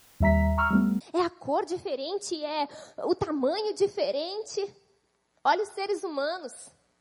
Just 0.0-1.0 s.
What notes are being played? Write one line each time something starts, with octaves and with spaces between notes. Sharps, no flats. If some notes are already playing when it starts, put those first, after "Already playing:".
D#2 G3 E5 A#5 B6
A#5 C#6 E6 F6
G3 A3 B3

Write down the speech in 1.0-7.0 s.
é a cor diferente, é o tamanho diferente. Olha os seres humanos,